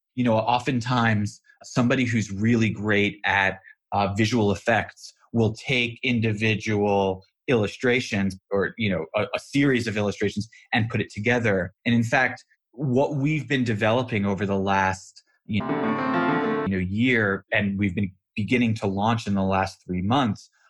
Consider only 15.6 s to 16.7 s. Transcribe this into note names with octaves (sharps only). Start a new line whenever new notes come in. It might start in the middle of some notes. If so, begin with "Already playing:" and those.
Already playing: D2 C3
D3
A2
C4
F3
D3
A3